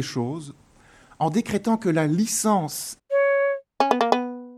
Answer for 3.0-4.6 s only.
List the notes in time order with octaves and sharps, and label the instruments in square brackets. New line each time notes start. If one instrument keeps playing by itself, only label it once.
[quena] C#5
[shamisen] C#4
B3
A#3
B3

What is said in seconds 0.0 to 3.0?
choses en décrétant que la licence